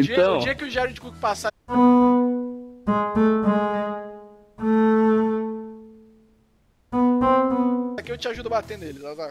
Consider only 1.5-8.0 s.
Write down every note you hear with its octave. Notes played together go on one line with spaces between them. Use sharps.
B3
G#3
A3
G#3
A3
B3
C4
B3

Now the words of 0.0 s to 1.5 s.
dia, Então- um dia que o Jared Cook passar